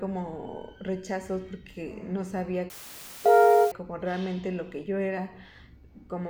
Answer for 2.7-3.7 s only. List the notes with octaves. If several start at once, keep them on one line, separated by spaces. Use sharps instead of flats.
G#4 A#4 F5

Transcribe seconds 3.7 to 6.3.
como realmente lo que yo era, como